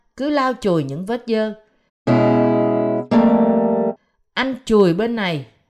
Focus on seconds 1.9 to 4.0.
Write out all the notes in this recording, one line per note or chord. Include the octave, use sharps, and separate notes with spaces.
B2 G#3 C#4 E4
F2 C#3 G3 A3 A#3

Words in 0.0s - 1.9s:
cứ lau chùi những vết dơ.